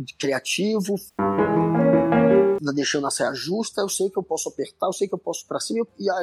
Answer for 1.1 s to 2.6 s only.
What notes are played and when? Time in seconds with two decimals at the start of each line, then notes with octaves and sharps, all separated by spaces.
1.19 G2
1.38 E3 G#3
1.56 E3
1.75 A#3 C#4
1.93 E3
2.12 A#3 C#4
2.31 G3